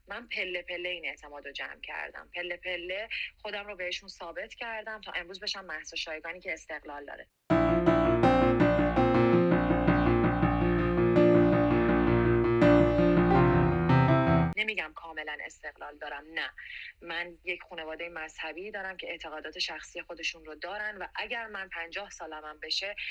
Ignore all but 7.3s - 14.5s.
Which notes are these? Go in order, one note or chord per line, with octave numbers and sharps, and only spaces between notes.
A#1 E4
F3
A#1 E4
A#2
A#1 C4
A#2
A#1 D4
A#1
A#2 C4
A#2
F3
A#1
A#1
A#1
A#2
A#1
A#1
F3
F3
A#2
F3 D4
A#1
A#1
A#2
A#1
A#2
A#2
A#2
A#1 D4
A#1
F3
A#1
G4
C3 F4
E2
E2
C3
C3 E4
E2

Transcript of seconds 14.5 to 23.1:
نمیگم کاملا استقلال دارم. نه. من یک خانواده مذهبی دارم که اعتقادات شخصی خودشون رو دارن و اگر من پنجاه سالمم بشه